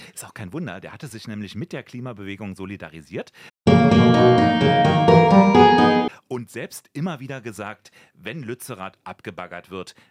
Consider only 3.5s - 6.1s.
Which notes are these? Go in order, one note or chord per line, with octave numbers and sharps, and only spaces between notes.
C#3 A#3
C#3
A#3
B2
B2 D#4
D#4
C#3 A#3
D#3 A#3
E3 A#4
G3 A#4
B3 G#4
B3 D#4